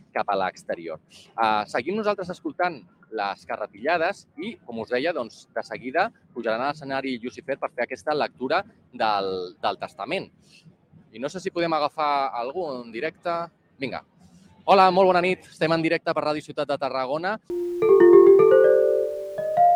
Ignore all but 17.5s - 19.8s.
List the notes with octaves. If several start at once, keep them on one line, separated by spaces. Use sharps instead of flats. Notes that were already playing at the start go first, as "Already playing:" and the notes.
Already playing: F4
A4
G4
F4
G4
G4
A4
C5
D5
D#5
F5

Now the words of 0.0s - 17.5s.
cap a l'exterior. Uh, seguim nosaltres escoltant les carretillades i, com us deia, doncs, de seguida pujaran a l'escenari Lucifer per fer aquesta lectura del, del testament. I no sé si podem agafar algú en directe. Vinga. Hola, molt bona nit. Estem en directe per Ràdio Ciutat de Tarragona.